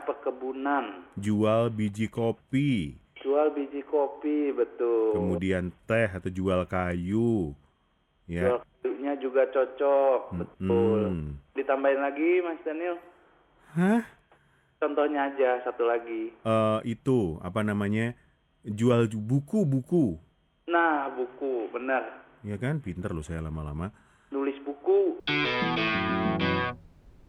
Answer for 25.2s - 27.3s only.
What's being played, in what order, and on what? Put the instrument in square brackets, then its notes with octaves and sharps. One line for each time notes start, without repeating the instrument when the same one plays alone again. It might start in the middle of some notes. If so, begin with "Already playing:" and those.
[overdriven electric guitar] D3 [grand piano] F#4
[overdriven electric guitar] B2 [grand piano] A4
[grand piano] E3
[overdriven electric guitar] A2 [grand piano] A4
[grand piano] F#2
F#2
E3
[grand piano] F#2 [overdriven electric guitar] B2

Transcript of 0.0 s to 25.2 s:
perkebunan Jual biji kopi, jual biji kopi betul kemudian teh atau jual kayu, ya. jual kayunya juga cocok betul Hmm. ditambahin lagi Mas Daniel Hah? contohnya aja satu lagi Eh, itu apa namanya? Jual ju- buku-buku, nah buku benar ya kan? Pinter loh saya lama-lama. nulis buku